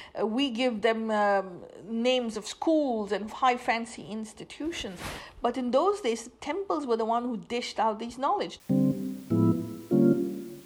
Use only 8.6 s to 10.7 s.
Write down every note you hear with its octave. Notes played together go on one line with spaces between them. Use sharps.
D3 G3 C4
A2 F3 G#3 B3 E4
D3 G3 A#3 C#4 F4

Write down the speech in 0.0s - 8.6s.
Uh, we give them um, names of schools and high fancy institutions. But in those days, temples were the one who dished out these knowledge.